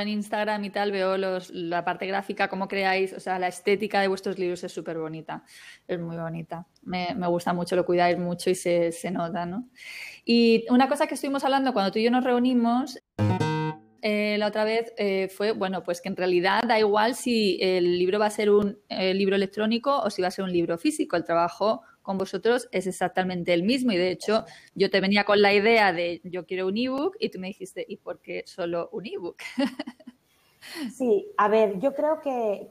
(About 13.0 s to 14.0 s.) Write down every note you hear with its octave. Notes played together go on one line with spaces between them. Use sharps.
G#2
F#3
D#3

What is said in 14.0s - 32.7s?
eh, la otra vez eh, fue, bueno, pues que en realidad da igual si el libro va a ser un eh, libro electrónico o si va a ser un libro físico. El trabajo con vosotros es exactamente el mismo y de hecho yo te venía con la idea de yo quiero un ebook y tú me dijiste ¿y por qué solo un ebook? Sí, a ver, yo creo que,